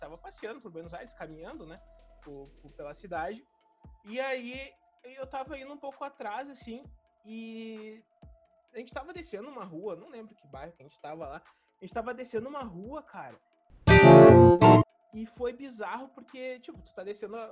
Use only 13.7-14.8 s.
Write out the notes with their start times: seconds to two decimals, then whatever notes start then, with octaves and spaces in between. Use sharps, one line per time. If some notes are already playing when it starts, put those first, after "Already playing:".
13.87 D2 A2 F3 D4 D#4 G4
14.03 C#3 E3 F3 A3 C#4
14.29 F#2 B2 F3 A#3
14.61 E2 A#2 F#3 A3 D#4 A4 A#4 C6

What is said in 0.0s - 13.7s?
tava passeando por Buenos Aires, caminhando, né, por, por, pela cidade. E aí eu tava indo um pouco atrás, assim, e a gente tava descendo uma rua, não lembro que bairro que a gente tava lá. A gente tava descendo uma rua, cara.